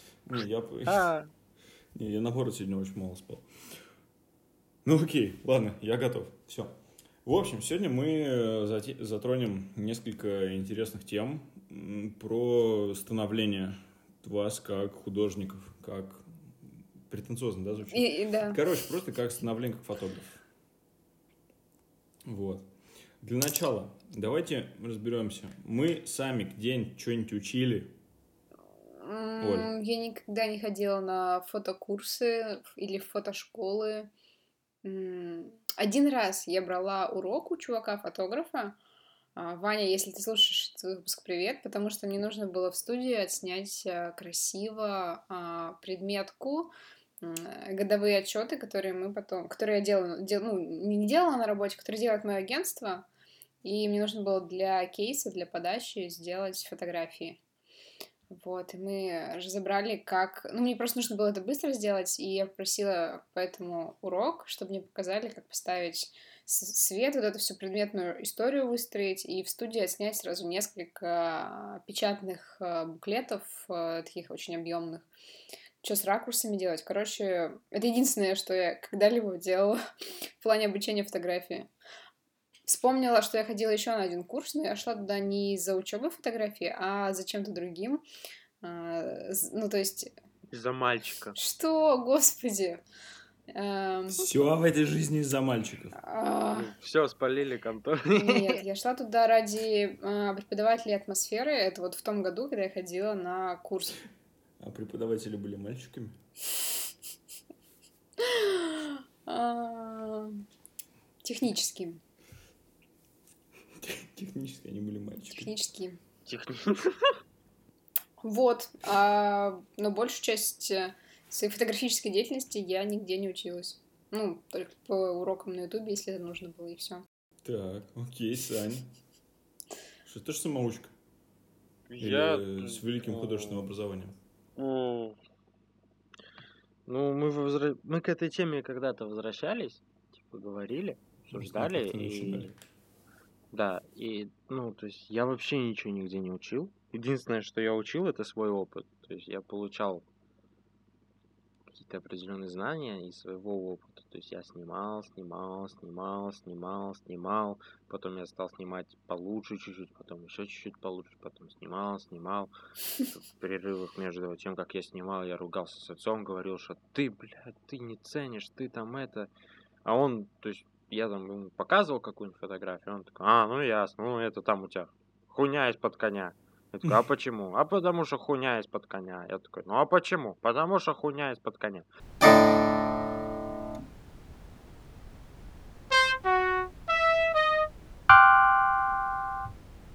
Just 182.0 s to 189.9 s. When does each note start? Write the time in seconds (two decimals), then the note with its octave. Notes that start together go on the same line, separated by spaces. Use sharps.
182.21 A2 D3 D#4 D5 G5
185.91 C5
186.25 F#4
186.89 E5
187.35 D#5
188.09 G5 C6 D6 F6 F#6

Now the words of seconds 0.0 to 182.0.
Не, я, А, не, я наоборот сегодня очень мало спал. Ну окей, ладно, я готов. Все. В общем, сегодня мы э, затронем несколько интересных тем про становление вас как художников, как претенциозно, да, звучит? И, и да. Короче, просто как становление как фотограф. Вот. Для начала, давайте разберемся. Мы сами где-нибудь что-нибудь учили? Оль. Я никогда не ходила на фотокурсы или фотошколы. Один раз я брала урок у чувака-фотографа. А, Ваня, если ты слушаешь этот выпуск, привет, потому что мне нужно было в студии отснять а, красиво а, предметку, годовые отчеты, которые мы потом, которые я делала, дел- ну, не делала на работе, которые делает мое агентство, и мне нужно было для кейса, для подачи сделать фотографии. Вот, и мы разобрали, как... Ну, мне просто нужно было это быстро сделать, и я попросила поэтому урок, чтобы мне показали, как поставить свет, вот эту всю предметную историю выстроить, и в студии отснять сразу несколько печатных э, буклетов, э, таких очень объемных. Что с ракурсами делать? Короче, это единственное, что я когда-либо делала в плане обучения фотографии. Вспомнила, что я ходила еще на один курс, но я шла туда не из-за учебы фотографии, а за чем-то другим. А, Ну, то есть, из-за мальчика. что, господи? Эм, Все в этой жизни из-за мальчиков. а, Все, спалили контору. Нет, я шла туда ради а, преподавателей атмосферы. Это вот в том году, когда я ходила на курс. А преподаватели были мальчиками? А, Технические. Технически они были мальчиками. Технические. Техни- Вот. а, но большую часть э, своей фотографической деятельности я нигде не училась. Ну, только по урокам на Ютубе, если это нужно было, и все. Так, окей, Сань. Что, ты же самоучка? Я... Или с великим художественным образованием? Ну, мы, возра- мы к этой теме когда-то возвращались, типа, говорили, обсуждали, и... Да, и, ну, то есть я вообще ничего нигде не учил. Единственное, что я учил, это свой опыт. То есть я получал какие-то определенные знания из своего опыта. То есть я снимал, снимал, снимал, снимал, снимал. Потом я стал снимать получше чуть-чуть, потом еще чуть-чуть получше, потом снимал, снимал. В перерывах между тем, как я снимал, я ругался с отцом, говорил, что ты, блядь, ты не ценишь, ты там это. А он, то есть я там ему показывал какую-нибудь фотографию, он такой, а, ну ясно, ну это там у тебя хуйня из-под коня. Я такой, а почему? А потому что хуйня из-под коня. Я такой, ну а почему? Потому что хуйня из-под коня.